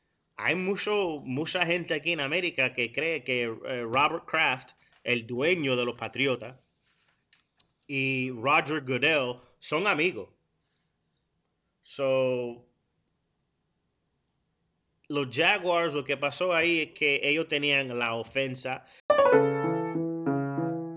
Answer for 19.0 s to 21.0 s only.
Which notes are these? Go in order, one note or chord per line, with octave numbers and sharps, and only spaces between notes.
D5
C#5
B4
C#3 A4
E3
E3
C#3
E3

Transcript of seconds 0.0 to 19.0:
Hay mucho, mucha gente aquí en América que cree que eh, Robert Kraft, el dueño de los Patriotas, y Roger Goodell son amigos. So, los Jaguars, lo que pasó ahí es que ellos tenían la ofensa.